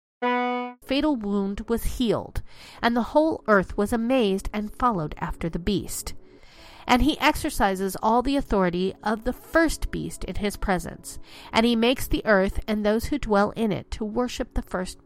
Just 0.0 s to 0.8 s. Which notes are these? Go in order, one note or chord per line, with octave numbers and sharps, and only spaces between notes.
B3